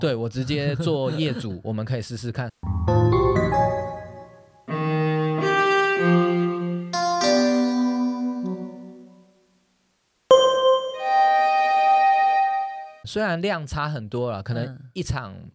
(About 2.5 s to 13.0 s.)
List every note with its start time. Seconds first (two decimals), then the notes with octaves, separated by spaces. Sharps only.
2.63 E2 G2
2.88 A2 D#3 F4 C5 A5
3.12 B1 F#4 G4 C6 C#6
3.35 F#2 A#2 D#3 F3 D#5 B6
3.52 C#5 G#5
4.68 D#3
5.41 G4
6.00 F3
6.94 F4
7.21 B3 D4 G4
8.42 F#3
10.31 C5
10.99 D#5 G5